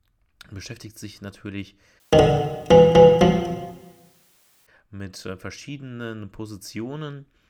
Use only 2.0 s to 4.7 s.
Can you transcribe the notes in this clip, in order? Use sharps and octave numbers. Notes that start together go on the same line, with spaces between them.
D#3
D3
E3
E3
F3